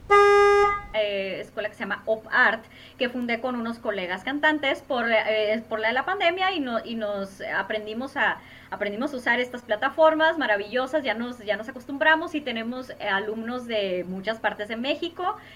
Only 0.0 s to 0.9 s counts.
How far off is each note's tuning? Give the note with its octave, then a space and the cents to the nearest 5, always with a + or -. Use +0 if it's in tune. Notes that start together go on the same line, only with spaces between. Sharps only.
G#4 -35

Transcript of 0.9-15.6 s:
eh, escuela que se llama Op Art que fundé con unos colegas cantantes por, por la de la pandemia y, no, y nos aprendimos a, aprendimos a usar estas plataformas maravillosas, ya nos, ya nos acostumbramos y tenemos eh, alumnos de muchas partes de México